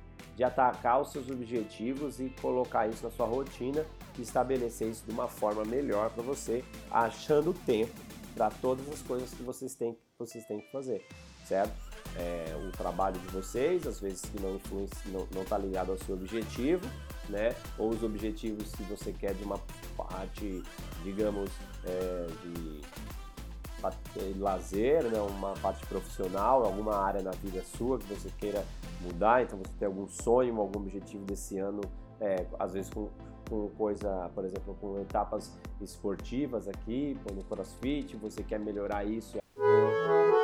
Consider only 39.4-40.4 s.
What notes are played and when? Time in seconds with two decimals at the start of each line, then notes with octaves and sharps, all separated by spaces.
39.59 A2 G#4 B4
39.81 A4 C#5
39.94 E3
40.05 G#4 B4
40.28 F#4 A4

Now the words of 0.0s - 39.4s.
de atacar os seus objetivos e colocar isso na sua rotina e estabelecer isso de uma forma melhor para você, achando tempo para todas as coisas que vocês têm, vocês têm que fazer, certo? É, o trabalho de vocês, às vezes que não influencia, não está ligado ao seu objetivo, né? Ou os objetivos que você quer de uma parte, digamos, é, de lazer, né, uma parte profissional, alguma área na vida sua que você queira mudar, então você tem algum sonho, algum objetivo desse ano, é, às vezes com, com coisa, por exemplo, com etapas esportivas aqui, no crossfit, você quer melhorar isso e